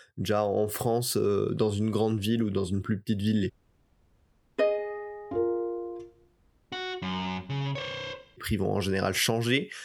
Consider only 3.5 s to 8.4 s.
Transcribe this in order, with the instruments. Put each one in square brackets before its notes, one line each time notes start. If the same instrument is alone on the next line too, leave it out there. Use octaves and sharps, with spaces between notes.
[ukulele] G#4 D#5
[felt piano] F4 A#4
[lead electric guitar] F#4
F#2
C#3
C5 C#5